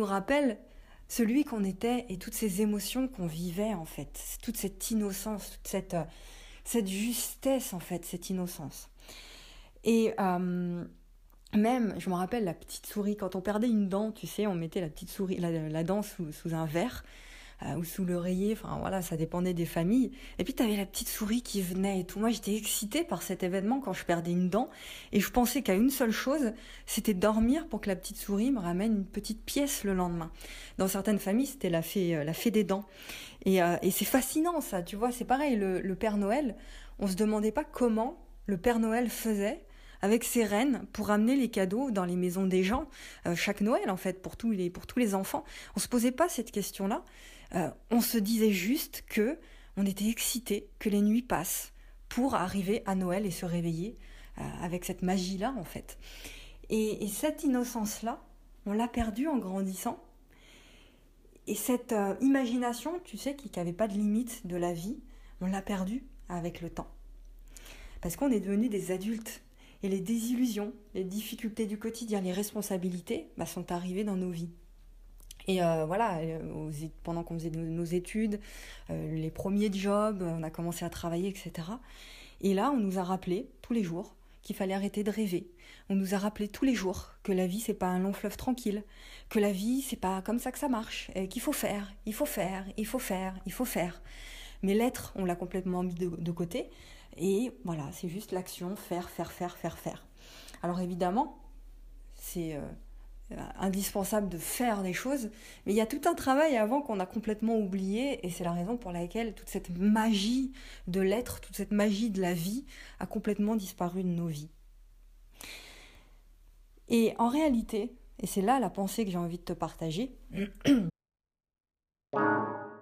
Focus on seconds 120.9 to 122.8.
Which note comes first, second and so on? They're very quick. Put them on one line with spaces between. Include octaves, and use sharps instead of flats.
C#3 G#3 D#4 A2 D4